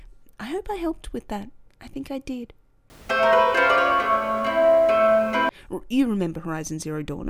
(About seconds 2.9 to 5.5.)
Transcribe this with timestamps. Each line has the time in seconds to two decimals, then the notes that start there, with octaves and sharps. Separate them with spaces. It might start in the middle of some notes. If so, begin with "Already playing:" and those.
3.09 A3 C5
3.23 A#4
3.33 B4
3.54 C#4 F4 C5
3.70 D5
3.78 C#5
4.00 A3
4.44 C4 E4
4.89 A3 C5
5.33 C4 E4 B4